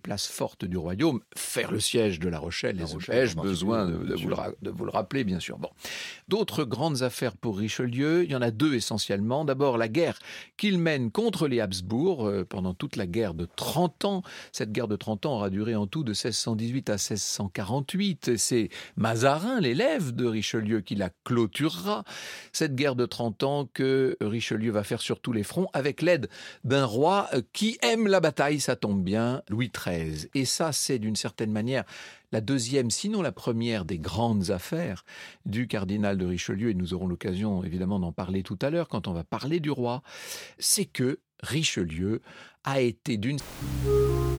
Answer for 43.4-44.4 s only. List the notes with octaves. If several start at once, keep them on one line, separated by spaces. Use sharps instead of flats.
C2 D3
G#4
F4